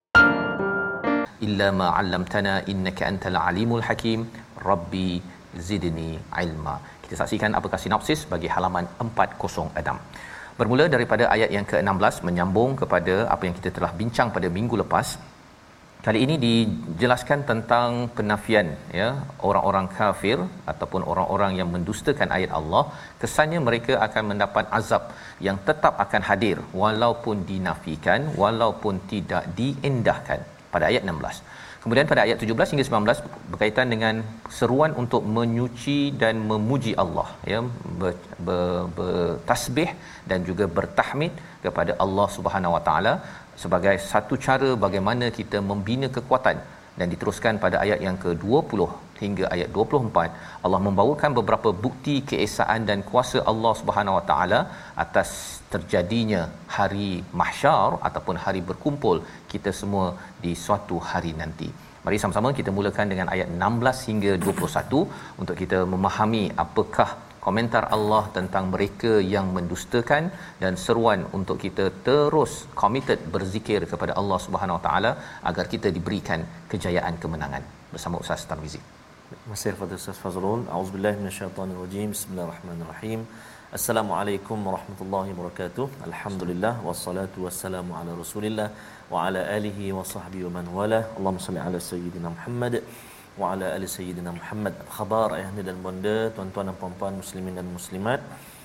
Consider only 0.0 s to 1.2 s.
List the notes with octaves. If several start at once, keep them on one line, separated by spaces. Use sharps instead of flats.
A#3 D4 F6
G3
A#3 D4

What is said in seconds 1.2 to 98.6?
illa ma 'allamtana innaka antal alimul hakim rabbi zidni ilma. Kita saksikan apakah sinopsis bagi halaman 406. Bermula daripada ayat yang ke-16 menyambung kepada apa yang kita telah bincang pada minggu lepas Kali ini dijelaskan tentang penafian ya orang-orang kafir ataupun orang-orang yang mendustakan ayat Allah. Kesannya mereka akan mendapat azab yang tetap akan hadir walaupun dinafikan walaupun tidak diendahkan. Pada ayat 16. Kemudian pada ayat 17 hingga 19 berkaitan dengan seruan untuk menyuci dan memuji Allah ya ber, ber, bertasbih dan juga bertahmid kepada Allah Subhanahu Wa Taala sebagai satu cara bagaimana kita membina kekuatan dan diteruskan pada ayat yang ke-20 hingga ayat 24 Allah membawakan beberapa bukti keesaan dan kuasa Allah Subhanahu Wa Taala atas terjadinya hari mahsyar ataupun hari berkumpul kita semua di suatu hari nanti. Mari sama-sama kita mulakan dengan ayat 16 hingga 21 untuk kita memahami apakah komentar Allah tentang mereka yang mendustakan dan seruan untuk kita terus committed berzikir kepada Allah Subhanahu Wa Taala agar kita diberikan kejayaan kemenangan. Bersama Ustaz Tarmizi. Masih kepada Ustaz Fazrul. A'udzubillahi minasyaitanirrajim. Bismillahirrahmanirrahim. Assalamualaikum warahmatullahi wabarakatuh. Alhamdulillah Wassalatu wassalamu ala rasulillah Wa ala alihi wa sahbihi wa man wala. Allahumma salli ala Sayyidina Muhammad Wa ala ali Sayyidina Muhammad. Khabar ayahnya dan bonda Tuan-tuan dan puan-puan muslimin dan muslimat.